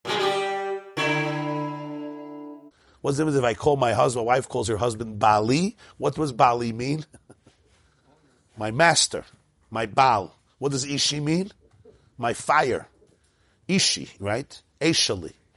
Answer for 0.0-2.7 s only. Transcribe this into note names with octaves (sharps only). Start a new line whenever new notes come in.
A#2 G3 G#3
G3 G4
D3 E4